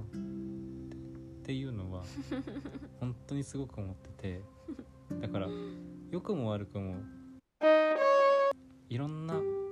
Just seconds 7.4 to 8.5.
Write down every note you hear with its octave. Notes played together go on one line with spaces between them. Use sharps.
D#4
C#5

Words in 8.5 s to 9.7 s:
いろんな